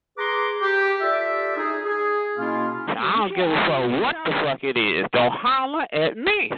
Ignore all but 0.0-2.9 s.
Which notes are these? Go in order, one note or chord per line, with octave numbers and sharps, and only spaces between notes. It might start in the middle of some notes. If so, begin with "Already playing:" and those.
G#4 B4 A#5 C6 D6
G4
F4 G4 A4 D5 E5
D#4 G#4
G#4
B2 A#3 C#4 E4 F4